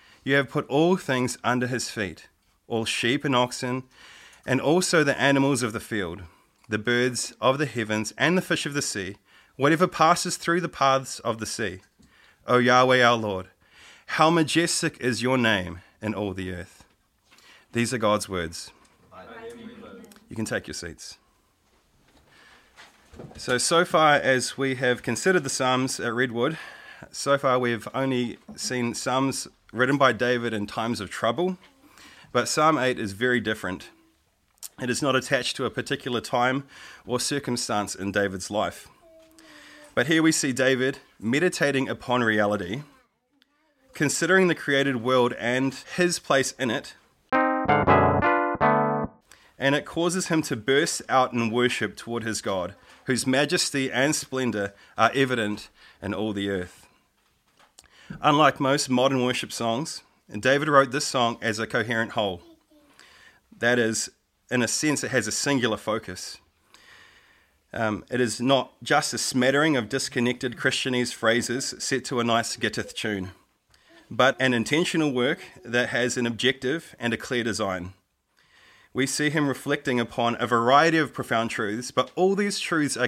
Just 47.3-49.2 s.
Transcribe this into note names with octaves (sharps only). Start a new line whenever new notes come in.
C4 D#4
G#2 D3 F5 F#5
F#2 B2 D3 G#3 G#4 E5
D4 F4 B4
D3 A3 B3